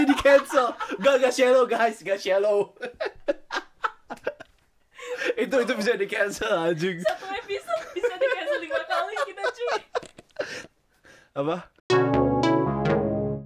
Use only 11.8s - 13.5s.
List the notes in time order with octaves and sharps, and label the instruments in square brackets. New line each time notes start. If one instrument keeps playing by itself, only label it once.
[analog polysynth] B2 D3 C#4 [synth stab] F#4
[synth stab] D2
E4
[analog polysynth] C#2 C#3 G#3
[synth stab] A2 D#3